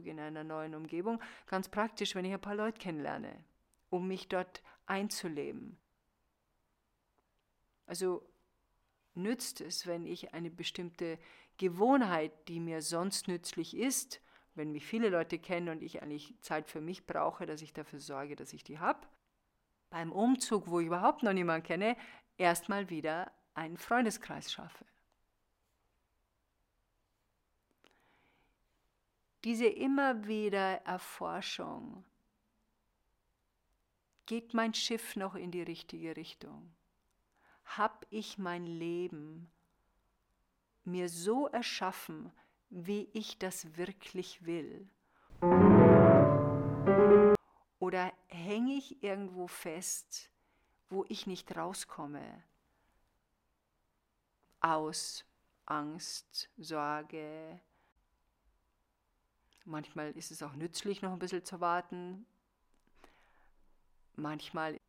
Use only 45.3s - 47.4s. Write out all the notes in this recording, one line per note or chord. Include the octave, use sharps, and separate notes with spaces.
F3
F#2 F#3
G#2 G#3
A2 A3
B2 B3
C#3 C#4
E3 E4
D3 D4
G3 G4
G#3 G#4
G#3 G#4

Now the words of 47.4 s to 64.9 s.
Oder hänge ich irgendwo fest, wo ich nicht rauskomme? Aus Angst, Sorge. Manchmal ist es auch nützlich, noch ein bisschen zu warten. Manchmal